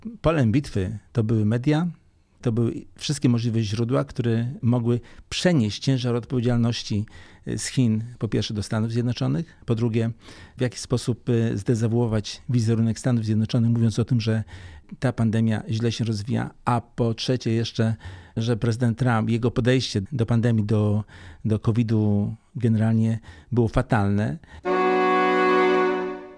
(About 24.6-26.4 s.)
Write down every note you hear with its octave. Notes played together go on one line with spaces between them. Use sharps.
F#3 B3 D4 F#4